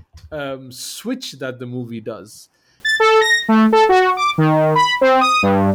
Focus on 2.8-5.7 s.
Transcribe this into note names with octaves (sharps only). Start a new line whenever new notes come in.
A6
A4
A#6
A3
A4
F#4
D6
D#3
B5
C4
D#6
G2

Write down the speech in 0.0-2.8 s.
um, switch that the movie does.